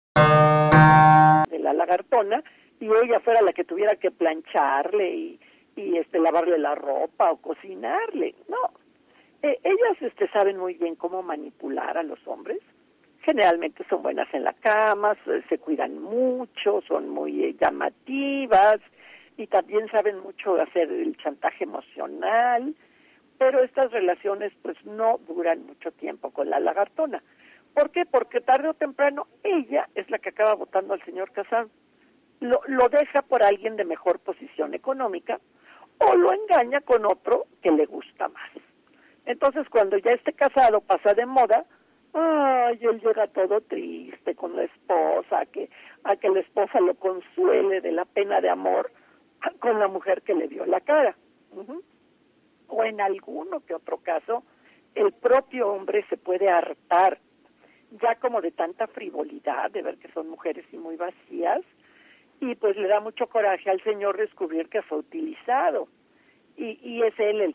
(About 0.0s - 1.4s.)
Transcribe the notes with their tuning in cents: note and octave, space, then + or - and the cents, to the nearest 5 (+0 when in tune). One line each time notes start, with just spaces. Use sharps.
D#3 -40
D#3 -10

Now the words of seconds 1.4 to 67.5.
de la lagartona y ella fuera la que tuviera que plancharle y, este lavarle la ropa o cocinarle. No, eh, ellas este, saben muy bien cómo manipular a los hombres generalmente son buenas en la cama, se, cuidan mucho, son muy eh, llamativas y también saben mucho hacer el chantaje emocional, pero estas relaciones pues no duran mucho tiempo con la lagartona. ¿Por qué? Porque tarde o temprano ella es la que acaba votando al señor casado. Lo, lo deja por alguien de mejor posición económica o lo engaña con otro que le gusta más. Entonces cuando ya esté casado pasa de moda, Ay, él llega todo triste con la esposa, que, a que la esposa lo consuele de la pena de amor con la mujer que le dio la cara. O en alguno que otro caso, el propio hombre se puede hartar ya como de tanta frivolidad, de ver que son mujeres y muy vacías, y pues le da mucho coraje al Señor descubrir que fue utilizado. Y, y es él el